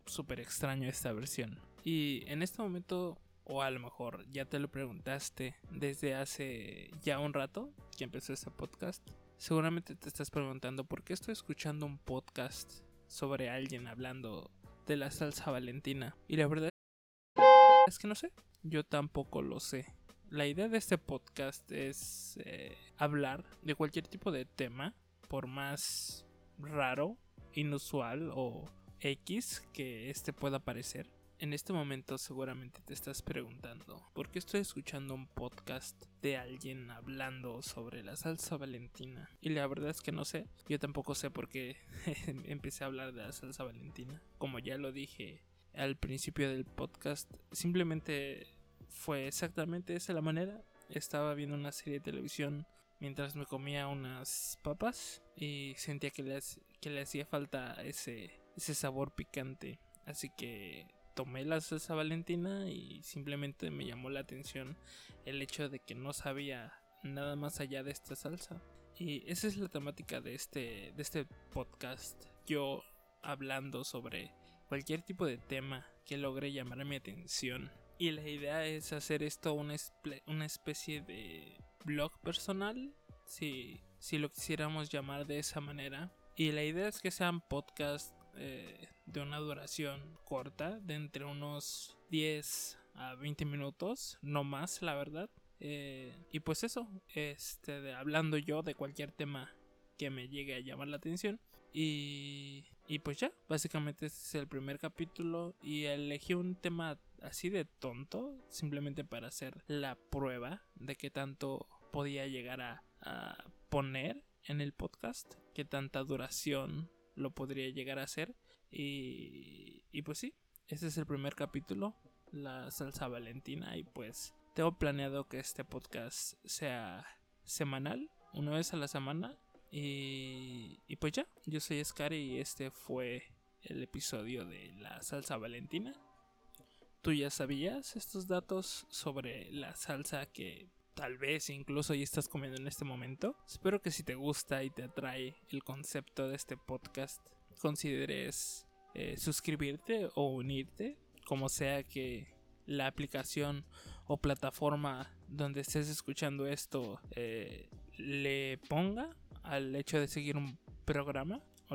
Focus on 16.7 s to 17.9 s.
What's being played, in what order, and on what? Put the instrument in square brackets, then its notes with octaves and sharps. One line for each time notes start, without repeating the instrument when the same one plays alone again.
[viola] C5 [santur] G#5